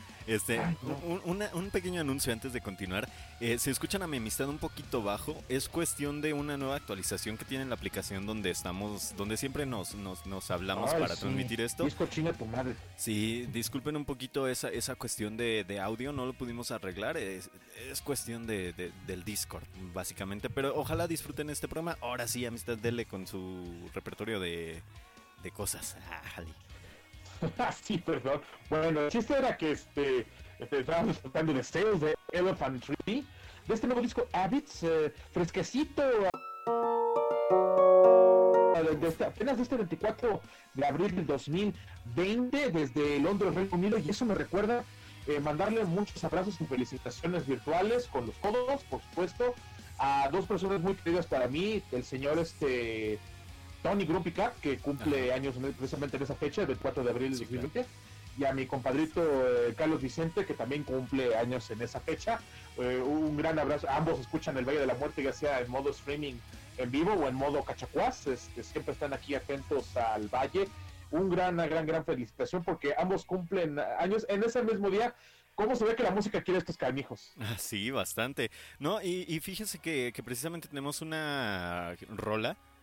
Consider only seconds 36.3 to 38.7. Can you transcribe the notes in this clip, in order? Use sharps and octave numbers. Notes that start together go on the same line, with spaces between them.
E6
A#3
A5
D5
F5
F#3
C#5
A#3
A#4